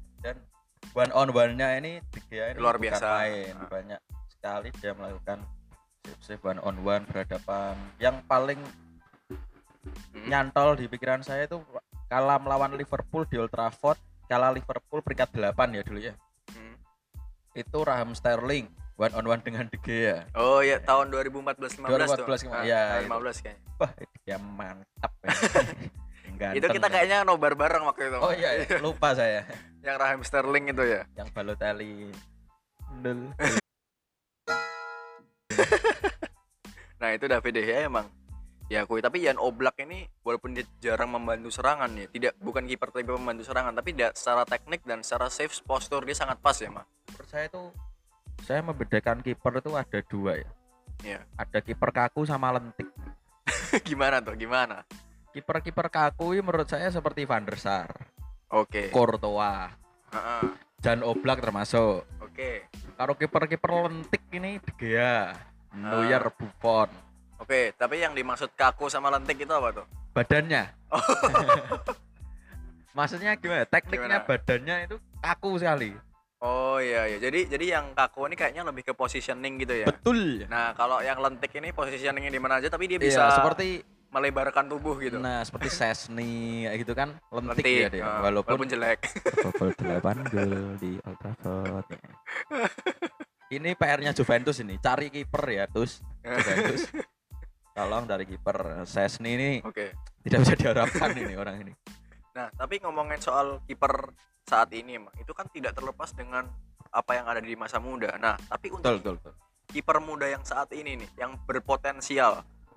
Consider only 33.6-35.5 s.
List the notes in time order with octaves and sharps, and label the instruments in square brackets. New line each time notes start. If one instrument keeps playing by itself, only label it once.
[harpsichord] A#4 E5 G#5 B5